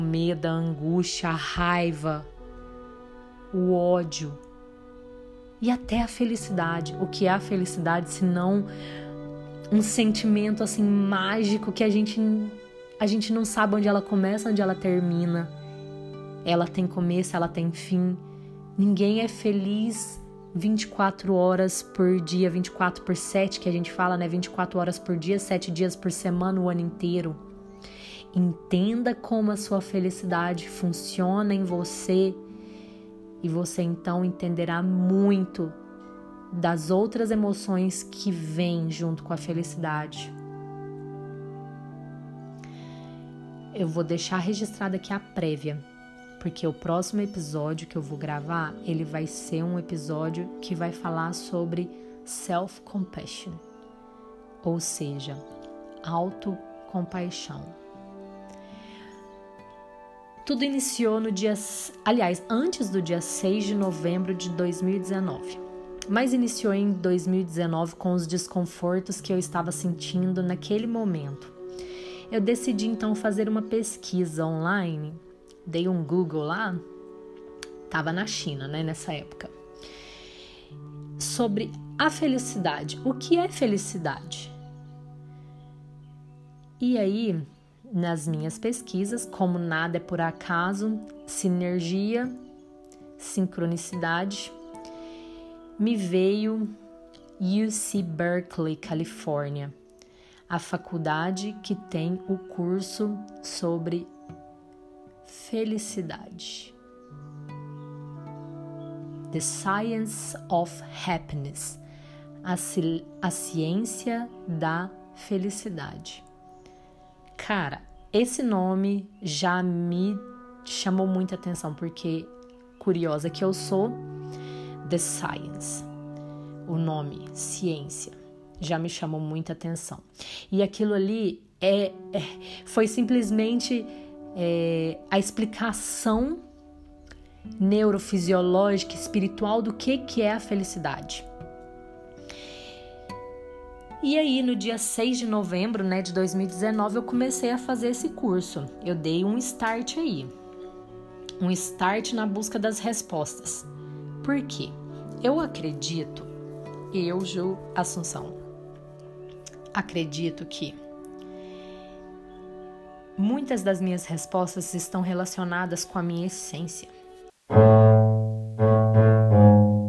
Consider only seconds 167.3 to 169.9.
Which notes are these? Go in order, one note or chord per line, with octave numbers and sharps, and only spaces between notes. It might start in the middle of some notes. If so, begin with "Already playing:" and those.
A2
A2
A2
G#2